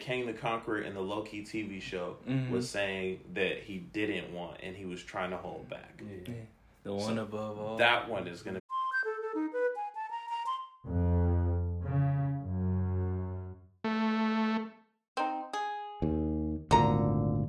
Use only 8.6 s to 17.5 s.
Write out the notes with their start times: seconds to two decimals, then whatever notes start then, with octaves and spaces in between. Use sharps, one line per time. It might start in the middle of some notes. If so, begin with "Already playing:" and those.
8.71 C6
8.92 G6
9.05 A4
9.21 A4
9.35 D#4
9.53 B4
9.76 G#5
9.95 A5
10.11 A#5
10.29 A#5
10.46 C6
10.86 F2
11.84 C#3
12.43 F#2
13.84 A3
15.17 C4 D#4
15.53 G#4
16.02 D#2
16.71 G#1 D2 A#2 D3 A#5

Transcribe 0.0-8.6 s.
Kang the Conqueror in the Loki TV show Mhm. was saying that he didn't want and he was trying to hold back. Yeah. the one above all. That one is gonna